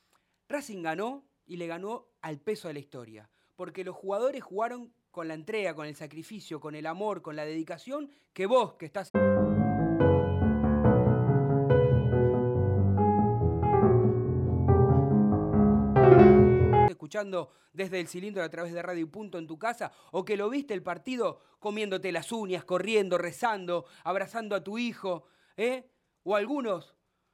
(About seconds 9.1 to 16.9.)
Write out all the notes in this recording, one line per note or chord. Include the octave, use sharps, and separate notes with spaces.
G2 C5
G#1
A1
E3
F#1 B4
F#1
D2
D2
B1 B4
B1
C#3
C#3
E1 B4
E1
B2
B2
G1
G2
G#2 G#4
A#1
E2
E1 G#4
G4
A#1 F#4
A#1
F1
F1
E1 G4
C#3
G#2
G#1
C#2
C#2
C3 G4
F#4
F4
C#2 F#4
E1
E1
G#4